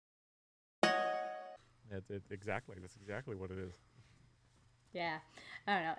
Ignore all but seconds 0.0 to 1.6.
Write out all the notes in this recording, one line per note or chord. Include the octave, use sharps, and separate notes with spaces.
C#5 D#5 F#5